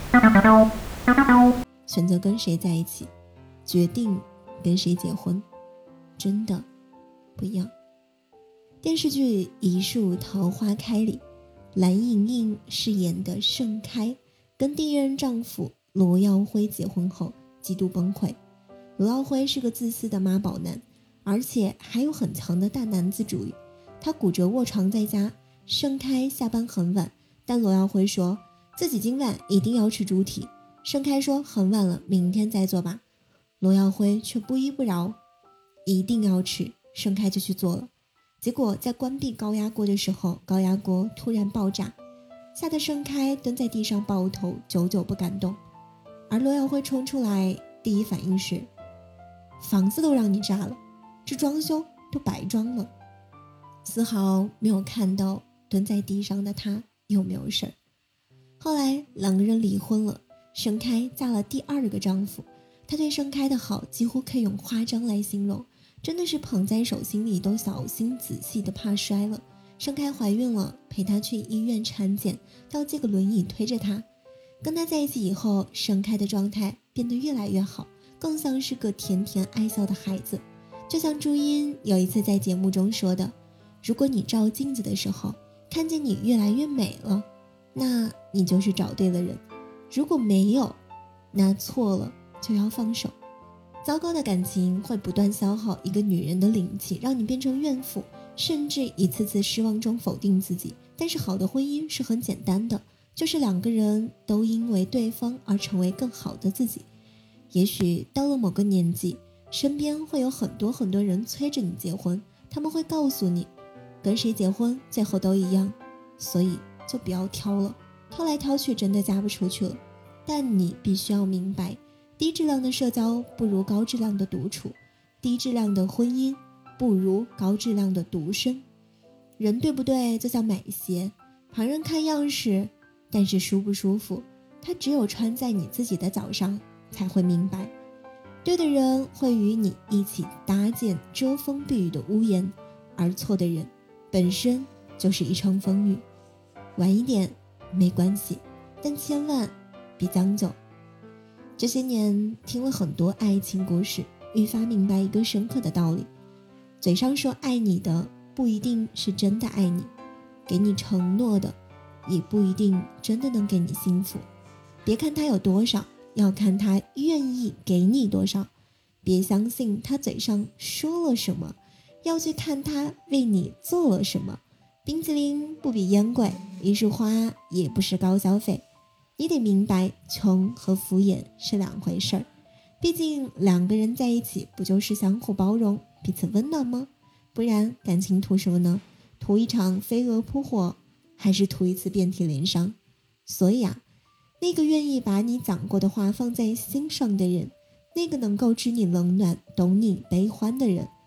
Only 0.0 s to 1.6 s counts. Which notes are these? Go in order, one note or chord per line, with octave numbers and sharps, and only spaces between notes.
B3
A3
G3
A3
B3
C#4
B3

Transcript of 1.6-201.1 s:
选择跟谁在一起，决定跟谁结婚，真的不一样。电视剧《一树桃花开》里，蓝盈莹饰演的盛开，跟第一任丈夫。罗耀辉结婚后极度崩溃。罗耀辉是个自私的妈宝男，而且还有很强的大男子主义。他骨折卧床在家，盛开下班很晚，但罗耀辉说自己今晚一定要吃猪蹄。盛开说很晚了，明天再做吧。罗耀辉却不依不饶，一定要吃。盛开就去做了，结果在关闭高压锅的时候，高压锅突然爆炸，吓得盛开蹲在地上抱头，久久不敢动。而罗耀辉冲出来，第一反应是：房子都让你炸了，这装修都白装了，丝毫没有看到蹲在地上的他有没有事儿。后来两个人离婚了，盛开嫁了第二个丈夫，他对盛开的好几乎可以用夸张来形容，真的是捧在手心里都小心仔细的，怕摔了。盛开怀孕了，陪她去医院产检，要借个轮椅推着她。跟他在一起以后，盛开的状态变得越来越好，更像是个甜甜爱笑的孩子。就像朱茵有一次在节目中说的：“如果你照镜子的时候看见你越来越美了，那你就是找对了人；如果没有，那错了就要放手。糟糕的感情会不断消耗一个女人的灵气，让你变成怨妇，甚至一次次失望中否定自己。但是好的婚姻是很简单的。”就是两个人都因为对方而成为更好的自己。也许到了某个年纪，身边会有很多很多人催着你结婚，他们会告诉你，跟谁结婚最后都一样，所以就不要挑了，挑来挑去真的嫁不出去了。但你必须要明白，低质量的社交不如高质量的独处，低质量的婚姻不如高质量的独身。人对不对？就像买鞋，旁人看样式。但是舒不舒服，它只有穿在你自己的脚上才会明白。对的人会与你一起搭建遮风避雨的屋檐，而错的人本身就是一场风雨。晚一点没关系，但千万别将就。这些年听了很多爱情故事，愈发明白一个深刻的道理：嘴上说爱你的不一定是真的爱你，给你承诺的。也不一定真的能给你幸福，别看他有多少，要看他愿意给你多少。别相信他嘴上说了什么，要去看他为你做了什么。冰淇淋不比烟贵，一束花也不是高消费。你得明白，穷和敷衍是两回事儿。毕竟两个人在一起，不就是相互包容、彼此温暖吗？不然感情图什么呢？图一场飞蛾扑火？还是图一次遍体鳞伤，所以啊，那个愿意把你讲过的话放在心上的人，那个能够知你冷暖、懂你悲欢的人，